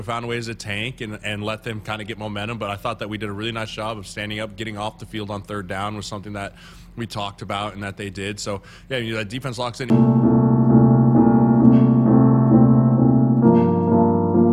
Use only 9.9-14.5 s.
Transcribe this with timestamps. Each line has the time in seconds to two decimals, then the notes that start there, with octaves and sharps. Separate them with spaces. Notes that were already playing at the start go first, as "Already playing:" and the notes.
Already playing: C2 A#2 A3
10.23 C2 A#2 A3
10.69 C2 A#2 A3
11.15 C2 A#2 A3
11.60 C2 A#2 A3 C4
12.06 C2 A#2 A3 C4
12.51 C2 A#2 A3 C4
12.97 C2 A#2 A3 C4
13.42 G2 F3 A#3
13.87 G2 F3 A#3
14.34 F3 A#3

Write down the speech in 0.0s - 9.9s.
have found ways to tank and, and let them kind of get momentum. But I thought that we did a really nice job of standing up, getting off the field on third down was something that we talked about and that they did. So yeah, you know, that defense locks in.